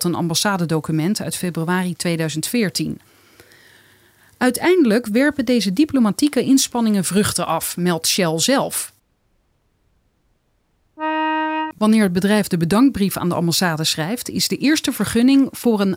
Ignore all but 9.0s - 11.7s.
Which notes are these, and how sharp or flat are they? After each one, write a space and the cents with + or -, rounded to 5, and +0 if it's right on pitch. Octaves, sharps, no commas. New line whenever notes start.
D#4 +10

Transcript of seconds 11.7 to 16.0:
Wanneer het bedrijf de bedankbrief aan de ambassade schrijft, is de eerste vergunning voor een